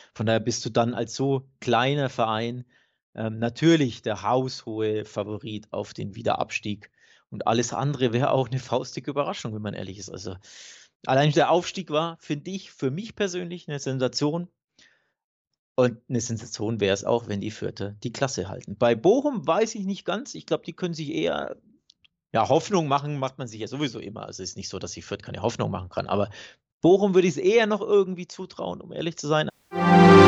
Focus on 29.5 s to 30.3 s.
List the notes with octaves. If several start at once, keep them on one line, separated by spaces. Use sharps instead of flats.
G2 F3 G4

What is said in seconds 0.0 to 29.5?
Von daher bist du dann als so kleiner Verein ähm, natürlich der haushohe Favorit auf den Wiederabstieg. Und alles andere wäre auch eine faustige Überraschung, wenn man ehrlich ist. Also Allein der Aufstieg war, finde ich, für mich persönlich eine Sensation. Und eine Sensation wäre es auch, wenn die Vierte die Klasse halten. Bei Bochum weiß ich nicht ganz. Ich glaube, die können sich eher, ja, Hoffnung machen, macht man sich ja sowieso immer. Also es ist nicht so, dass die Fürth keine Hoffnung machen kann. Aber Bochum würde ich es eher noch irgendwie zutrauen, um ehrlich zu sein.